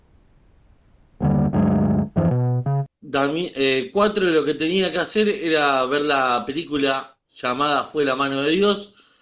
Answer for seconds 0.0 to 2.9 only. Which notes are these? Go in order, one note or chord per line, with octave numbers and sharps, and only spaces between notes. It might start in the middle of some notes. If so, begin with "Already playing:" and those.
F#1 D#2 D3 G3
D2 G2 F#3 G#3
E2 G2 E3 F3
B2
C#3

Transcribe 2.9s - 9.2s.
eh, cuatro de lo que tenía que hacer era ver la película llamada Fue la mano de Dios,